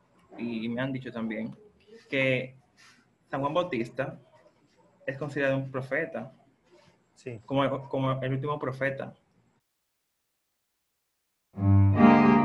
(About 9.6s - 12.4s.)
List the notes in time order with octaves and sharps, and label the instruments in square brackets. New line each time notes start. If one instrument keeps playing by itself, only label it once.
[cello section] G2
D2 G#3 A#3 G4 D#5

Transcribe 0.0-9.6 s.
y me han dicho también, que San Juan Bautista es considerado un profeta. Sí. Como, como el último profeta.